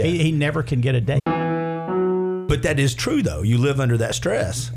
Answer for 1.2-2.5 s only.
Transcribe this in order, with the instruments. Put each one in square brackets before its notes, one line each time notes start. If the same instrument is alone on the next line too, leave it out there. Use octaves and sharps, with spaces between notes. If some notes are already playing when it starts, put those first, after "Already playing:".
[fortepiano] E3
F#3